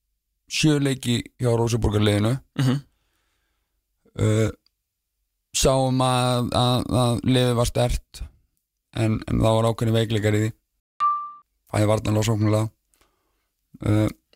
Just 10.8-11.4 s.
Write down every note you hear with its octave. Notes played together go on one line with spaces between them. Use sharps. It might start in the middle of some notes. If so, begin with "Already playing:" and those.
D6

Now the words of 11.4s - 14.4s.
Það er vartanlega sóknulega uh,